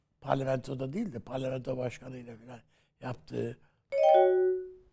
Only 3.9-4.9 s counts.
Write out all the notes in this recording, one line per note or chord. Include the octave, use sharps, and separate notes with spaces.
C#5
D#5
G5
C#5
F#4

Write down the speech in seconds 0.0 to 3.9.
parlamentoda değil de parlamento başkanıyla falan yaptığı